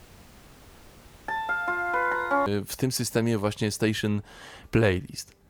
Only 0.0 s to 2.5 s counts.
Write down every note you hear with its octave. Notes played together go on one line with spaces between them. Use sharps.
A5
F5
F4
B4
A#5
C#4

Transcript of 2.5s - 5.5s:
w tym systemie właśnie Station Playlist.